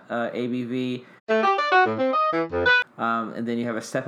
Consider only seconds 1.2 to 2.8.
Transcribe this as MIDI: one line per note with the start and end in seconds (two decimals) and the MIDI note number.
1.30 1.41 57
1.43 1.53 67
1.59 1.68 74
1.72 1.81 66
1.86 1.94 45
1.99 2.12 60
2.13 2.28 75
2.32 2.44 52
2.53 2.63 41
2.66 2.80 71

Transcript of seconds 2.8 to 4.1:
um, and then you have a step